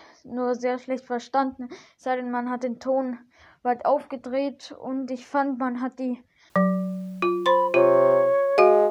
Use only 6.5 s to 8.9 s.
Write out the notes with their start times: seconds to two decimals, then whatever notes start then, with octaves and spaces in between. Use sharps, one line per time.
6.56 F#3
7.22 F4
7.46 C5 B5 C6
7.74 C3 F4 C#5
8.58 G#3 F#4 F5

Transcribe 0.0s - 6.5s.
nur sehr schlecht verstanden. Sei denn, man hat den Ton weit aufgedreht und ich fand, man hat die,